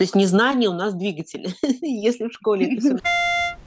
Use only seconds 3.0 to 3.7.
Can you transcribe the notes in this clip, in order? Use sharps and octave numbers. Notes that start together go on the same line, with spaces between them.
F5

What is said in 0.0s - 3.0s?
То есть незнание у нас двигатель, если в школе это все